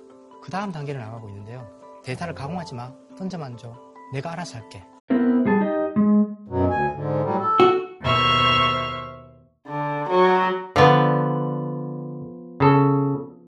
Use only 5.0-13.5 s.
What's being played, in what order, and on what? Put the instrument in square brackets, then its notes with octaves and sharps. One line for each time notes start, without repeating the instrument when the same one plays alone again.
[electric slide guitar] B3 C4 E4 A#4
G3 G#4 A5
D#4 G4 D#5
G#3
[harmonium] F#2 B2 F#3
D2 G#5
G#2 D3
A2 F#3 G3
A4
[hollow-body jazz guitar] F#4
[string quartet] D#2 B2 C5 E5 C#6 F6
[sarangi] D3
F#3
[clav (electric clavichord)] D3 [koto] F3 B3
[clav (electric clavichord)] C#3 A4